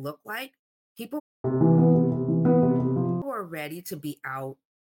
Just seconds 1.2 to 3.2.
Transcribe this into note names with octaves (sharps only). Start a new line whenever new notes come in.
C3
E3
B3
C3
C3
E3
B3
C3
C3
F3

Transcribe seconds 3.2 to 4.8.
were ready to be out